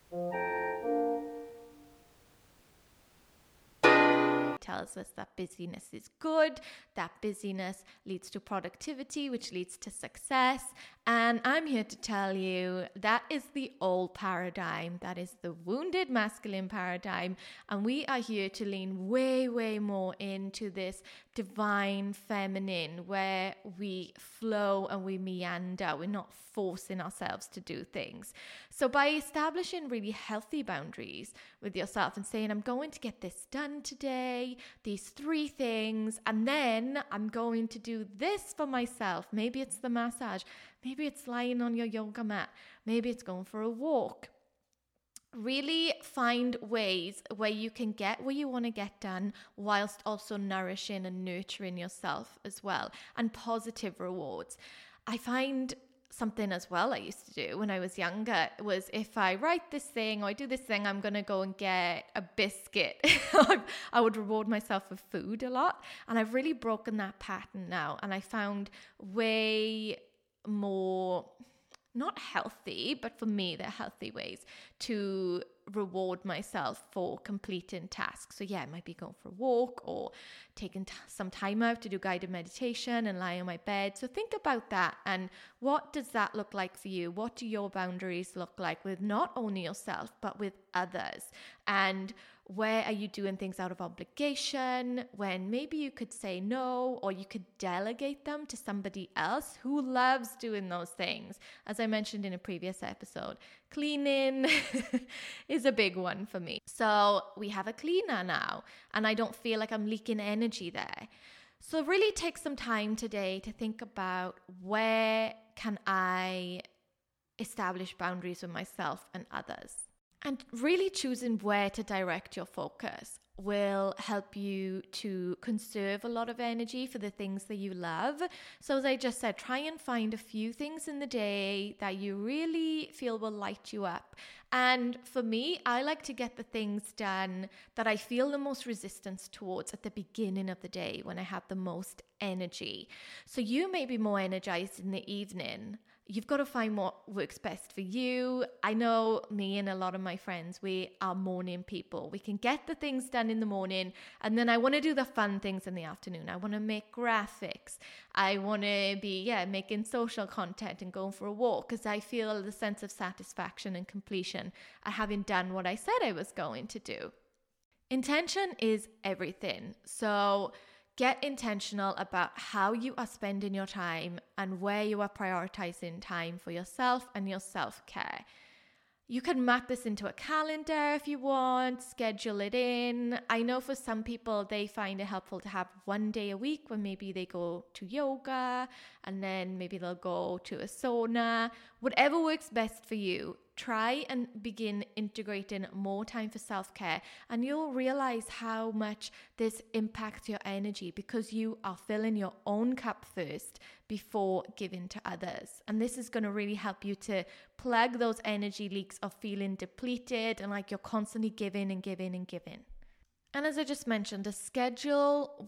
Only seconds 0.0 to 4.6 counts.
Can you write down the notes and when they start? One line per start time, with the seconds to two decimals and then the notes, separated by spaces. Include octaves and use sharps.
0.11 F3
0.32 F2 A2 G5 A5 A#5
0.82 A#3 D4
3.83 C3 D4 F4 G#4 B4 D#5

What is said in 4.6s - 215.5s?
tells us that busyness is good, that busyness leads to productivity, which leads to success. And I'm here to tell you that is the old paradigm, that is the wounded masculine paradigm. And we are here to lean way, way more into this divine feminine where we flow and we meander. We're not forcing ourselves to do things. So by establishing really healthy boundaries, boundaries with yourself and saying, I'm going to get this done today, these three things, and then I'm going to do this for myself. Maybe it's the massage, maybe it's lying on your yoga mat, maybe it's going for a walk. Really find ways where you can get what you want to get done whilst also nourishing and nurturing yourself as well, and positive rewards. I find something as well I used to do when I was younger was if I write this thing or I do this thing, I'm going to go and get a biscuit. I would reward myself with food a lot. And I've really broken that pattern now. And I found way more, not healthy, but for me, they're healthy ways to reward myself for completing tasks. So, yeah, it might be going for a walk or taking t- some time out to do guided meditation and lie on my bed. So, think about that and what does that look like for you? What do your boundaries look like with not only yourself, but with others? And where are you doing things out of obligation when maybe you could say no or you could delegate them to somebody else who loves doing those things? As I mentioned in a previous episode, cleaning is a big one for me. So we have a cleaner now, and I don't feel like I'm leaking energy there. So really take some time today to think about where can I establish boundaries with myself and others. And really choosing where to direct your focus will help you to conserve a lot of energy for the things that you love. So, as I just said, try and find a few things in the day that you really feel will light you up. And for me, I like to get the things done that I feel the most resistance towards at the beginning of the day when I have the most energy. So, you may be more energized in the evening you've got to find what works best for you. I know me and a lot of my friends, we are morning people. We can get the things done in the morning, and then I want to do the fun things in the afternoon. I want to make graphics. I want to be, yeah, making social content and going for a walk because I feel the sense of satisfaction and completion at having done what I said I was going to do. Intention is everything. So, Get intentional about how you are spending your time and where you are prioritizing time for yourself and your self care. You can map this into a calendar if you want, schedule it in. I know for some people, they find it helpful to have one day a week when maybe they go to yoga and then maybe they'll go to a sauna. Whatever works best for you, try and begin integrating more time for self care, and you'll realize how much this impacts your energy because you are filling your own cup first before giving to others. And this is going to really help you to plug those energy leaks of feeling depleted and like you're constantly giving and giving and giving. And as I just mentioned, a schedule